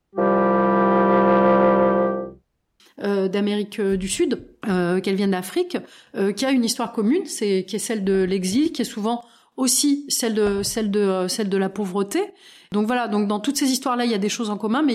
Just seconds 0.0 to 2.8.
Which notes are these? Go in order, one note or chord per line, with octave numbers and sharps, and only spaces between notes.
C2 F3 G3 G4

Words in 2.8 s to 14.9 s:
d'Amérique du Sud, qu'elle vienne d'Afrique, qui a une histoire commune, c'est qui est celle de l'exil, qui est souvent aussi celle de celle de celle de la pauvreté. Donc voilà, donc dans toutes ces histoires-là, il y a des choses en commun, mais